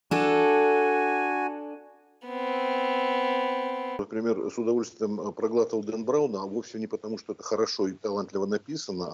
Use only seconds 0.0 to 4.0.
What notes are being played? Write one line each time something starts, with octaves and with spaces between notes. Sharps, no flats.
D4 F#4 A4 G#5
B3 C4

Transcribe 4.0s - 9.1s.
например, с удовольствием э, проглатывал Дэн Брауна, а вовсе не потому, что это хорошо и талантливо написано,